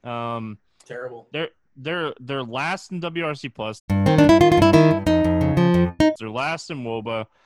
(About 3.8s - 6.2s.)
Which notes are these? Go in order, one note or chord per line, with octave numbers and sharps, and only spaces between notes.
G2
D#3 C4
D4
G2
E4
D#3 F4
F4
G2 E4
D#3 E4
G2
F2 D#4
F2
C#3
F3
F2
D#4